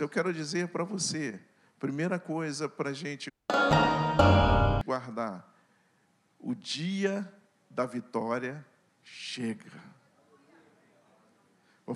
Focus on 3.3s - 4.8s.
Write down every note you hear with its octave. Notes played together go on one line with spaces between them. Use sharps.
B3 C#4
D#3 A#3 D#4 A#5
F#2 G3 G#3 A#3
D#1 G2 C3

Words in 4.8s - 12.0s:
guardar, o dia da vitória chega. Vou